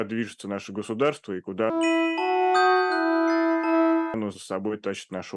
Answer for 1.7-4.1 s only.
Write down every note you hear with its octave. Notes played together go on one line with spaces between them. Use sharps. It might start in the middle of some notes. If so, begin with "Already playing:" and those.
Already playing: E4
B6 D#7 F#7
F#4 A5
D#6 G6
E4 F#6
A6 C7
E4 A5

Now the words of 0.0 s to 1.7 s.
движется наше государство и куда